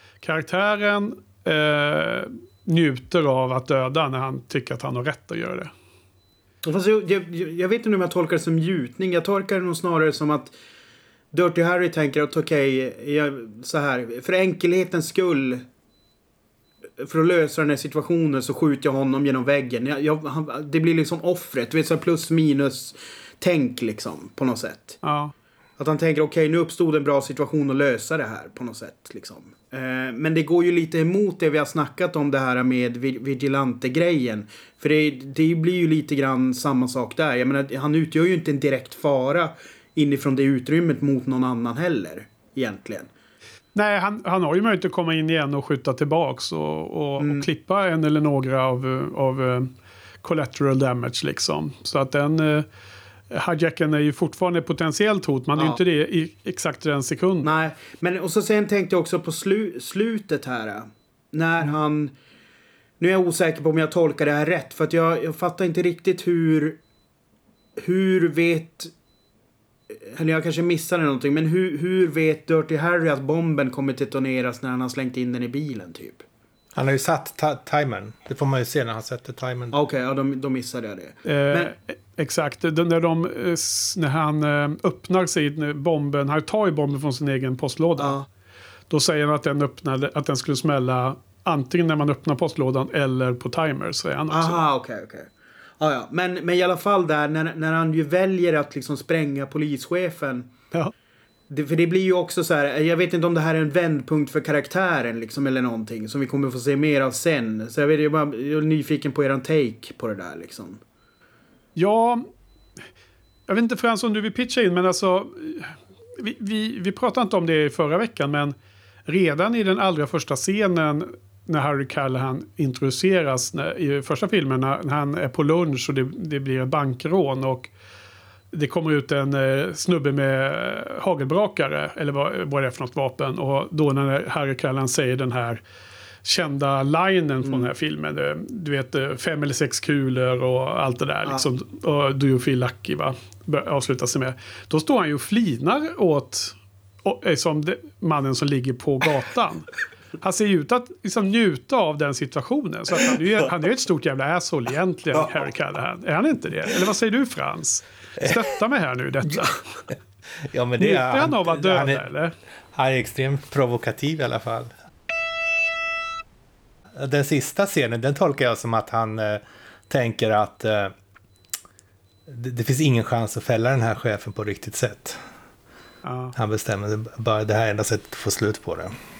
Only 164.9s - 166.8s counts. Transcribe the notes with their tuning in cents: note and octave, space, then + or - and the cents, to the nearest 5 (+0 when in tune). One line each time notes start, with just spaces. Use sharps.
E5 +5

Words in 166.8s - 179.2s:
Den sista scenen, den tolkar jag som att han eh, tänker att eh, det, det finns ingen chans att fälla den här chefen på riktigt sätt. Ja. Han bestämmer bara det här är enda sättet att få slut på det.